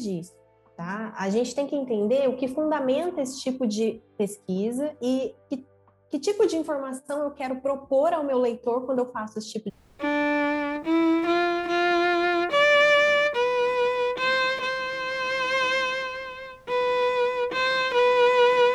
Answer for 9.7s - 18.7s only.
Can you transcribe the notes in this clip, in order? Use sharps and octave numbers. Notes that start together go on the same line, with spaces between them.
D4
E4
F4
F4
D5
B4
C5
C5
B4
C5
B4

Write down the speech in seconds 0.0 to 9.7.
disso. Tá? A gente tem que entender o que fundamenta esse tipo de pesquisa e que que tipo de informação eu quero propor ao meu leitor quando eu faço esse tipo